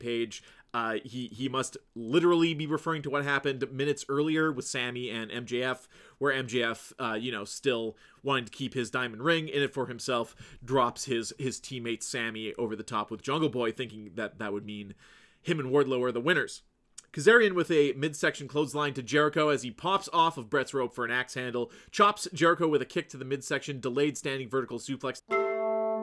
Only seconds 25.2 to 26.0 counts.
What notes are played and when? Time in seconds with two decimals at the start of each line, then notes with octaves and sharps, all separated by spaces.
25.31 A3 G4 E6 C7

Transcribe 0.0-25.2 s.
page. Uh, he he must literally be referring to what happened minutes earlier with Sammy and MJF, where MJF, uh, you know, still wanting to keep his diamond ring in it for himself, drops his his teammate Sammy over the top with Jungle Boy, thinking that that would mean him and Wardlow are the winners. Kazarian with a midsection clothesline to Jericho as he pops off of Brett's rope for an axe handle, chops Jericho with a kick to the midsection, delayed standing vertical suplex